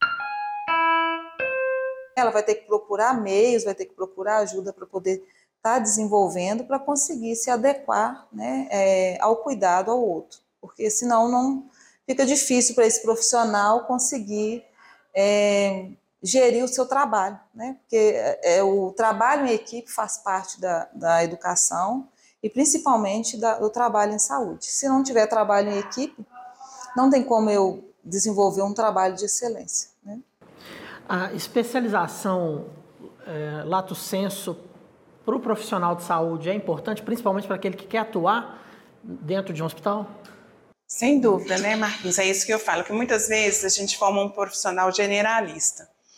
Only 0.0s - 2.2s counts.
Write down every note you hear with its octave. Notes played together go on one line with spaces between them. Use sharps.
F6
G#5
E4
C5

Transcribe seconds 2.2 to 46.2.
Ela vai ter que procurar meios, vai ter que procurar ajuda para poder estar tá desenvolvendo para conseguir se adequar, né? É, ao cuidado ao outro, porque senão não fica difícil para esse profissional conseguir é, gerir o seu trabalho, né? Porque é, é, o trabalho em equipe faz parte da, da educação e principalmente da, do trabalho em saúde. Se não tiver trabalho em equipe, não tem como eu desenvolver um trabalho de excelência. Né? A especialização é, lato senso para o profissional de saúde é importante, principalmente para aquele que quer atuar dentro de um hospital? Sem dúvida, né, Marquinhos? É isso que eu falo, que muitas vezes a gente forma um profissional generalista.